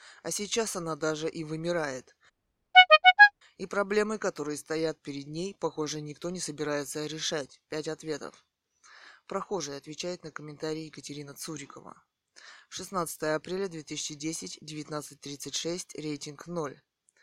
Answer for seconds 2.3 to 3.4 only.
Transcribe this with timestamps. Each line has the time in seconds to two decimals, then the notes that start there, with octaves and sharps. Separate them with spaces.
2.75 F#5
2.90 D#5
3.04 F#5
3.19 G#5